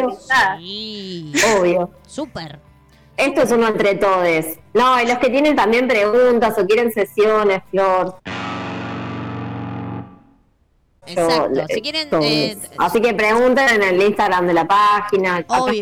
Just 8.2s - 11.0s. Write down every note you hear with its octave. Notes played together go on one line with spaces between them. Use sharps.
F#2 A#2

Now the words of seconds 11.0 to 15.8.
yo Exacto. le- Si quieren, todos. eh, Así que pregunten en el Instagram de la página. Acá Obvio.